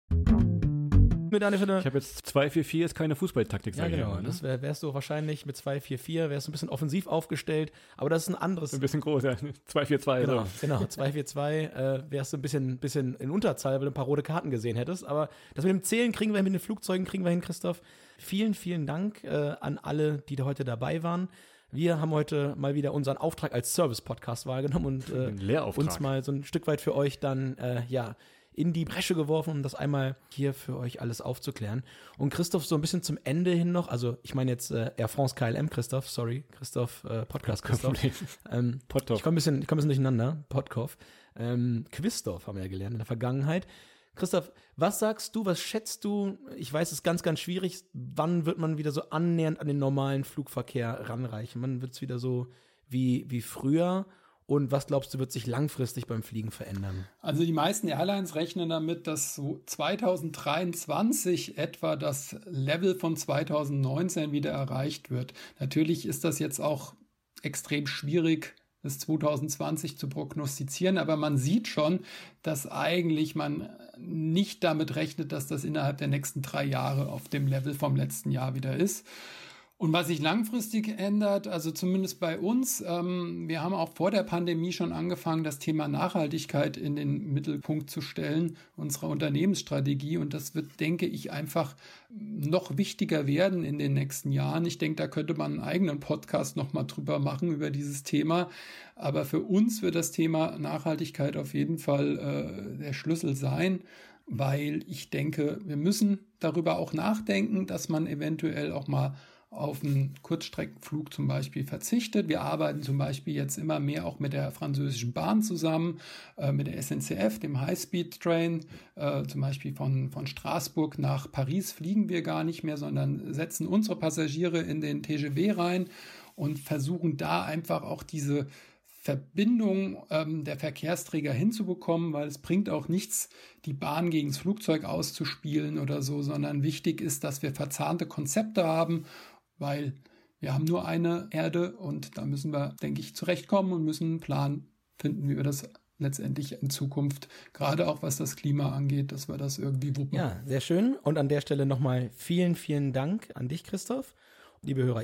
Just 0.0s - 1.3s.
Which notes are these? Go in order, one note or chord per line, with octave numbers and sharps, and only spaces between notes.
E2
D#2 A3
G#2 F3
D3
F#1 F#2
E3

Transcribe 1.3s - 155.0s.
mit deiner Ich habe jetzt 244 ist keine Fußballtaktik, ja, genau. Mal, ne? Das wär, wärst du wahrscheinlich mit 244, wärst du ein bisschen offensiv aufgestellt, aber das ist ein anderes. Ein bisschen groß, ja. 242. Genau, so. genau. 242 äh, wärst du ein bisschen, bisschen in Unterzahl, weil du ein paar rote Karten gesehen hättest. Aber das mit dem Zählen kriegen wir hin, mit den Flugzeugen kriegen wir hin, Christoph. Vielen, vielen Dank äh, an alle, die da heute dabei waren. Wir haben heute mal wieder unseren Auftrag als Service-Podcast wahrgenommen und äh, uns mal so ein Stück weit für euch dann äh, ja in die Bresche geworfen, um das einmal hier für euch alles aufzuklären. Und Christoph so ein bisschen zum Ende hin noch, also ich meine jetzt äh, Air France KLM Christoph, sorry, Christoph, äh, Podcast Christoph. ähm, ich komme ein bisschen, ich komme ein bisschen durcheinander, Podkopf. Ähm, Quistorf haben wir ja gelernt in der Vergangenheit. Christoph, was sagst du, was schätzt du? Ich weiß, es ist ganz, ganz schwierig. Wann wird man wieder so annähernd an den normalen Flugverkehr ranreichen? Wann wird es wieder so wie, wie früher? Und was glaubst du, wird sich langfristig beim Fliegen verändern? Also die meisten Airlines rechnen damit, dass so 2023 etwa das Level von 2019 wieder erreicht wird. Natürlich ist das jetzt auch extrem schwierig bis 2020 zu prognostizieren, aber man sieht schon, dass eigentlich man nicht damit rechnet, dass das innerhalb der nächsten drei Jahre auf dem Level vom letzten Jahr wieder ist. Und was sich langfristig ändert, also zumindest bei uns, ähm, wir haben auch vor der Pandemie schon angefangen, das Thema Nachhaltigkeit in den Mittelpunkt zu stellen, unserer Unternehmensstrategie. Und das wird, denke ich, einfach noch wichtiger werden in den nächsten Jahren. Ich denke, da könnte man einen eigenen Podcast nochmal drüber machen, über dieses Thema. Aber für uns wird das Thema Nachhaltigkeit auf jeden Fall äh, der Schlüssel sein weil ich denke, wir müssen darüber auch nachdenken, dass man eventuell auch mal auf einen Kurzstreckenflug zum Beispiel verzichtet. Wir arbeiten zum Beispiel jetzt immer mehr auch mit der französischen Bahn zusammen, äh, mit der SNCF, dem High-Speed-Train. Äh, zum Beispiel von, von Straßburg nach Paris fliegen wir gar nicht mehr, sondern setzen unsere Passagiere in den TGV rein und versuchen da einfach auch diese Verbindung ähm, der Verkehrsträger hinzubekommen, weil es bringt auch nichts, die Bahn gegen das Flugzeug auszuspielen oder so, sondern wichtig ist, dass wir verzahnte Konzepte haben, weil wir haben nur eine Erde und da müssen wir, denke ich, zurechtkommen und müssen einen Plan finden, wie wir das letztendlich in Zukunft, gerade auch was das Klima angeht, dass wir das irgendwie wuppen. Ja, sehr schön. Und an der Stelle nochmal vielen, vielen Dank an dich, Christoph. Liebe Hörer,